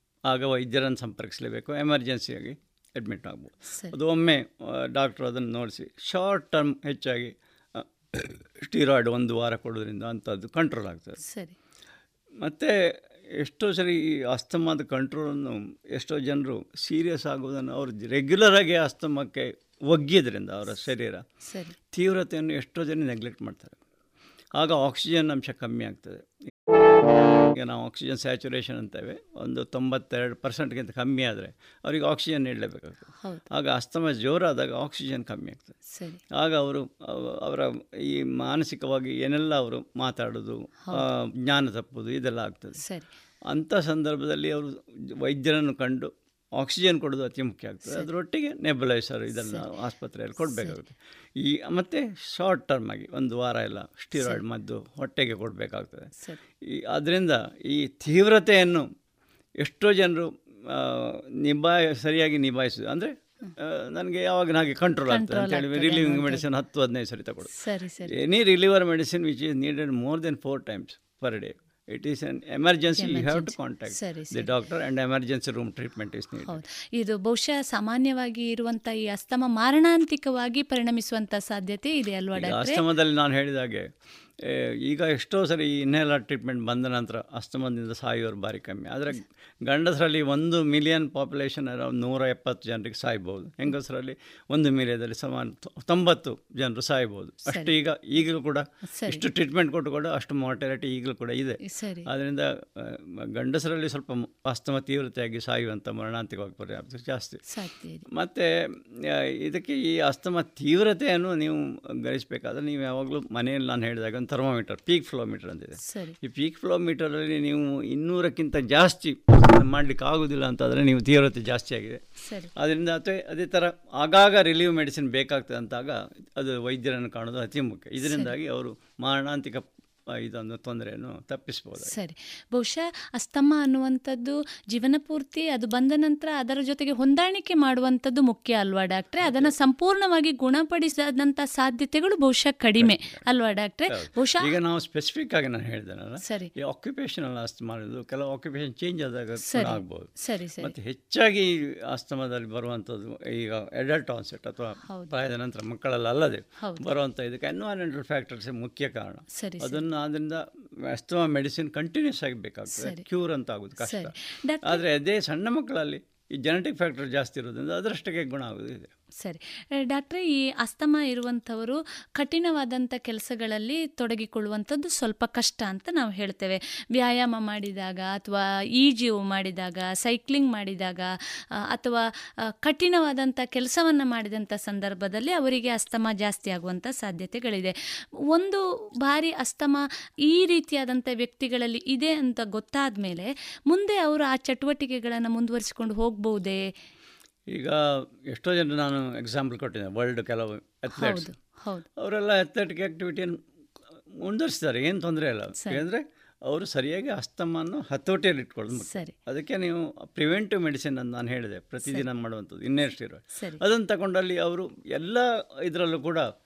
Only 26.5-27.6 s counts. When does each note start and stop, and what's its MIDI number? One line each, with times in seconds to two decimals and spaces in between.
26.69 27.01 43
26.69 27.01 52
26.69 27.01 69
27.02 27.49 46
27.02 27.49 50